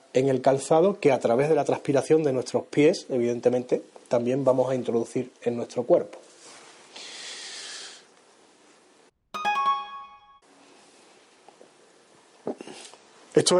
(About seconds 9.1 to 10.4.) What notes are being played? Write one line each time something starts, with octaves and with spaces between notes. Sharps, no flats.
D#6
G#5
C#6
C#6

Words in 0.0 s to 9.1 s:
en el calzado que a través de la transpiración de nuestros pies, evidentemente, también vamos a introducir en nuestro cuerpo.